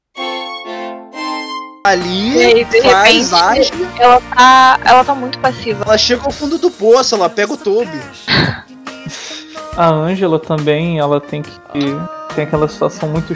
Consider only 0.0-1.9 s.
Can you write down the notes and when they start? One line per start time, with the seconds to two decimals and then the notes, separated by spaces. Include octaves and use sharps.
0.17 C4 F4 A4 C#6
0.65 A3 C4 F4 A4
1.13 C4 D#4 A4 C6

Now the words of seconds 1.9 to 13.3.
ali, E aí, de faz, repente, age, Ela tá, ela tá muito passiva. ela chega ao fundo do poço, ela pega o Toby. A Angela também, ela tem que. Tem aquela situação muito